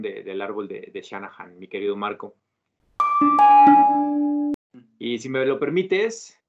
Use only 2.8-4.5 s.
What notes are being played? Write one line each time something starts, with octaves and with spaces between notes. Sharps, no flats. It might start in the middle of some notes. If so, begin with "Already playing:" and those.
D6
D4
G#5
D4